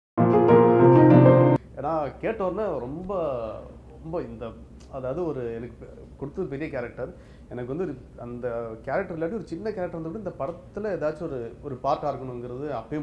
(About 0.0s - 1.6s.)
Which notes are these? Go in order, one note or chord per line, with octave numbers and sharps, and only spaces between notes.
A#2 F3
G#4
A#2 F3 A#4
C3 F3
D#4
C3 F3 D4
C5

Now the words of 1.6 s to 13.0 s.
ஏன்னா கேட்டோன்னே ரொம்ப ரொம்ப இந்த அதாவது ஒரு எனக்கு கொடுத்தது பெரிய கேரக்டர் எனக்கு வந்து ஒரு அந்த கேரக்டர் இல்லாட்டி ஒரு சின்ன கேரக்டர் வந்து கூட இந்த படத்தில் ஏதாச்சும் ஒரு ஒரு பார்ட்டாக இருக்கணுங்கிறது அப்பயே